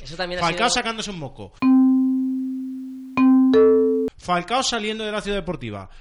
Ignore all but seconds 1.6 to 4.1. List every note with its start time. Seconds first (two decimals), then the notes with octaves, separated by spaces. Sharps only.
1.62 C4
3.17 C4
3.54 A4